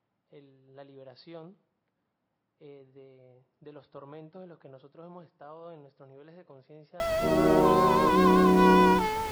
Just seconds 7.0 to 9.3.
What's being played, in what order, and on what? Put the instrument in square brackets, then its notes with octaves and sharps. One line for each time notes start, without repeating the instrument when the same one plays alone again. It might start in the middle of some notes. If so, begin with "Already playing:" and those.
Already playing: [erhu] E5
[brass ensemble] D#2 D#3 F#3
[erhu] C5
[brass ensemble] F#2 F#3 A3 D#4 F#4
[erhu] B4
A4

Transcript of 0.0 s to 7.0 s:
la liberación eh, de, los tormentos en los que nosotros hemos estado en nuestros niveles de conciencia